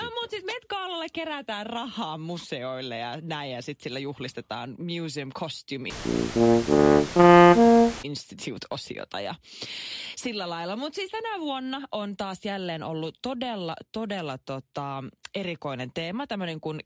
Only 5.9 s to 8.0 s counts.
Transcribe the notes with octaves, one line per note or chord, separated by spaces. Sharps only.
A#1
A#2
D2
F3
A#3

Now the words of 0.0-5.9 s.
mutta sitten Met Galalle kerätään rahaa museoille ja näin ja sitten sillä juhlistetaan Museum Costume